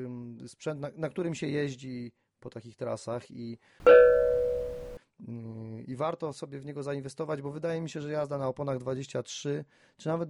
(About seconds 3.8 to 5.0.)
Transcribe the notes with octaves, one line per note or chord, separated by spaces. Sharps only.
B4 C#5 D#5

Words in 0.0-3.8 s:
yy, sprzęt, na, na którym się jeździ po takich trasach i,